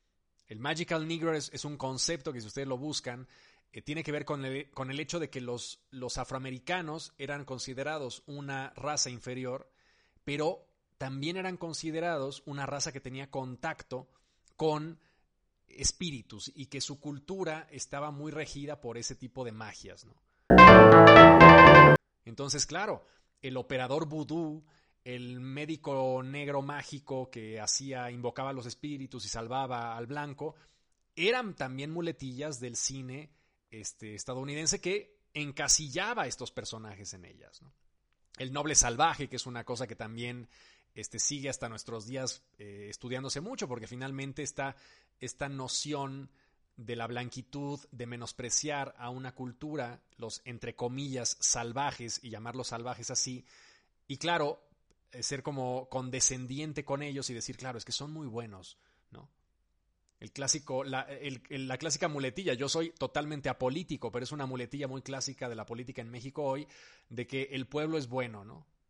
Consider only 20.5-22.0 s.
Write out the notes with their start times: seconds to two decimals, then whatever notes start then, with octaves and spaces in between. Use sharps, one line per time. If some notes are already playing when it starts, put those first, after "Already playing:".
Already playing: B1
20.58 C5
20.67 A2 D5
20.92 E3
21.07 D5
21.16 E2 E5
21.41 E2 C5
21.49 D5
21.58 C5
21.65 D2 D5
21.75 C5